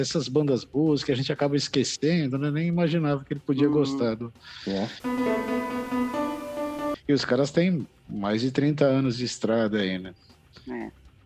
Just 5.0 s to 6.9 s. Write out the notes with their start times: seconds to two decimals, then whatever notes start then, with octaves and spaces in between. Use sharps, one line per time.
5.04 B3
5.18 B3
5.26 A3
5.48 B3
5.70 B3
5.91 B3
6.14 D4
6.57 D4
6.79 D4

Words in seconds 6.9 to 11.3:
E os caras têm mais de 30 anos de estrada aí, né? É.